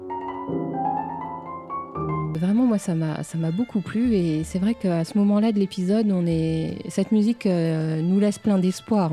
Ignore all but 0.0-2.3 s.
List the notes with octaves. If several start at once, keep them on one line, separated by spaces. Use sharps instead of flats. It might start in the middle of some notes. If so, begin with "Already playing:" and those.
Already playing: F#2
A#5
A#5
B5
F2 C#3 E3 G3
G5
G#5
A5
A#5
B5
C6
C#6
D#2 D#3 G3 D6
C6